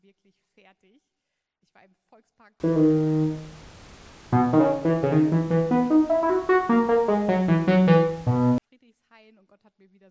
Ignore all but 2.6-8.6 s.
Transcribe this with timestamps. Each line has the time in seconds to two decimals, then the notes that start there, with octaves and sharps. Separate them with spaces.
2.63 E3
2.76 D#3
4.32 B2
4.53 D#3
4.60 C#3
4.85 E3
5.03 C#3
5.12 D#3
5.32 E3
5.50 E3
5.71 B3
5.90 D#4
6.09 E4
6.23 E4
6.30 F#4
6.49 F#4
6.69 A#3
6.89 A#3
7.08 G#3
7.28 F#3
7.48 E3
7.67 F#3
7.87 E3
8.27 B2